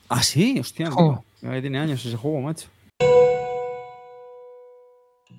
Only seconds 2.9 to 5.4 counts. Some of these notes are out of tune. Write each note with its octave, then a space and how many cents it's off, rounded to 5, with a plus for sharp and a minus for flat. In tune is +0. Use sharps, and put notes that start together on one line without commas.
B4 +0 F#5 -10